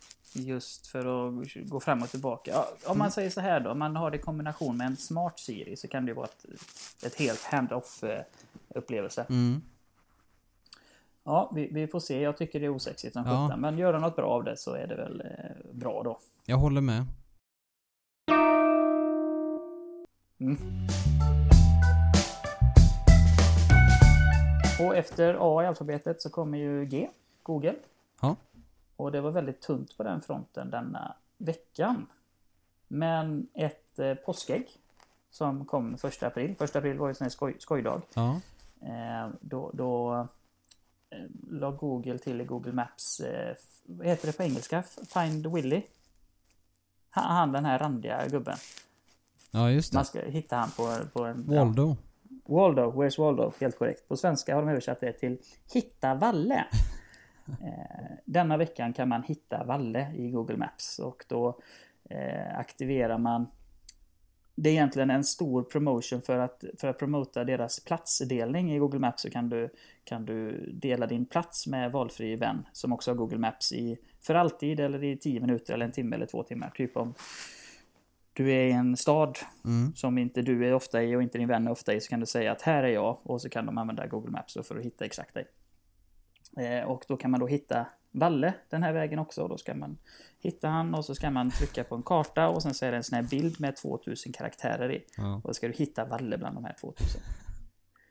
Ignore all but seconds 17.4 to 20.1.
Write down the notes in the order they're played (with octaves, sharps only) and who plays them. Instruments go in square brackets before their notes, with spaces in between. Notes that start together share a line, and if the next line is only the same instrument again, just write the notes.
[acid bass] D#4 [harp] F4 E5 D6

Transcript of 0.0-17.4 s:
just för att gå fram och tillbaka. Ja, om man säger så här då, om man har det i kombination med en smart Siri så kan det vara ett, ett helt hand-off eh, upplevelse. Mm. Ja, vi, vi får se. Jag tycker det är osexigt som Ja. sjutton. Men göra något bra av det så är det väl eh, bra då. Jag håller med.